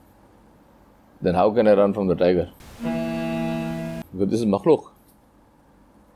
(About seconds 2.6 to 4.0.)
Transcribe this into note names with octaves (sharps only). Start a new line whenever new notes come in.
E3 A#3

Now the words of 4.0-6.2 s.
Because this is makhluk.